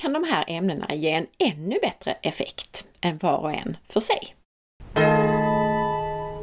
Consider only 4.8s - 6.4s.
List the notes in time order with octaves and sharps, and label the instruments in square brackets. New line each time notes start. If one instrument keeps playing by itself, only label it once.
[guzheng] D#3 F4 A4 [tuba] A3 [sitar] G#4 D#5 [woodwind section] A5 B5